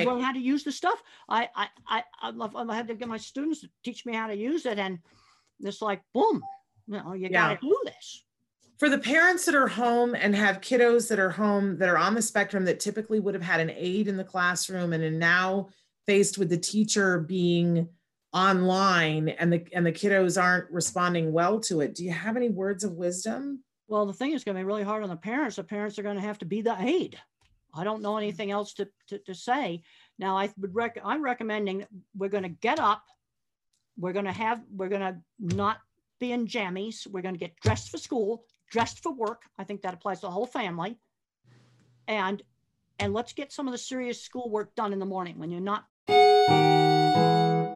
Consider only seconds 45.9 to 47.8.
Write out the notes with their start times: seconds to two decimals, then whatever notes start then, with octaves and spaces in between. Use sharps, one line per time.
46.09 G#4 F#5
46.48 D#3 G4
47.15 E3 G#3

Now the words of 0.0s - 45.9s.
to learn how to use the stuff. I, I, I, love. I, had to get my students to teach me how to use it. And it's like, boom, you know, you yeah. got to do this. For the parents that are home and have kiddos that are home that are on the spectrum that typically would have had an aide in the classroom and are now faced with the teacher being online and the and the kiddos aren't responding well to it, do you have any words of wisdom? Well, the thing is going to be really hard on the parents. The parents are going to have to be the aide. I don't know anything else to, to, to say. Now, I would rec- I'm recommending we're going to get up. We're going to have, we're going to not be in jammies. We're going to get dressed for school, dressed for work. I think that applies to the whole family. And and let's get some of the serious schoolwork done in the morning when you're not